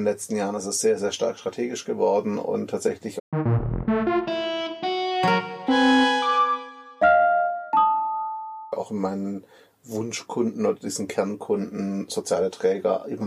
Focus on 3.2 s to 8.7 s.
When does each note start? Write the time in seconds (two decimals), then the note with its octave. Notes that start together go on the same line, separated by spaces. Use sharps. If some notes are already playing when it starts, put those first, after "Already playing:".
3.33 D#3
3.45 A#2
3.58 D1
3.71 F1
3.88 A3
4.07 F4
4.28 E4
4.83 F#4
5.23 F#3 A#4
5.68 C4 B4 G#5
6.22 D6
7.01 D#5 F5 F6
7.73 A5 D#6